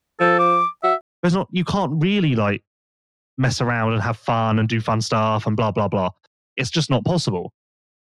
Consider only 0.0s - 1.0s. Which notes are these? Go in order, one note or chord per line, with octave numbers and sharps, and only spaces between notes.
F3 A4
D6
F#4 E5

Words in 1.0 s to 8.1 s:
there's not, you can't really like mess around and have fun and do fun stuff and blah, blah, blah. It's just not possible.